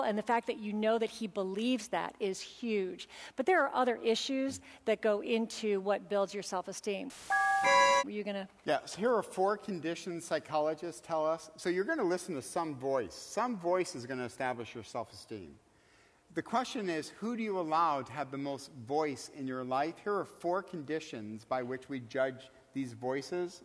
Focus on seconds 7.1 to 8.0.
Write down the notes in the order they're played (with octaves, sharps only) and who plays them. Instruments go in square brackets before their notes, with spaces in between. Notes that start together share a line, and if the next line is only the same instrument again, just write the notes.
[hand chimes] G5 D6 G#6
[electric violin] C#5 B5 [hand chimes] G#6 C7 D7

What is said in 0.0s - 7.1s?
And the fact that you know that he believes that is huge. But there are other issues that go into what builds your self esteem.